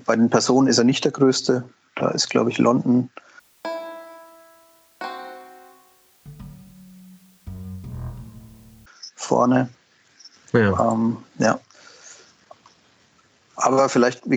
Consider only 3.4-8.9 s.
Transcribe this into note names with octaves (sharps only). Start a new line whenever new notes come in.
E4
C4 F#4
D3
F#3
F#2
E1
D1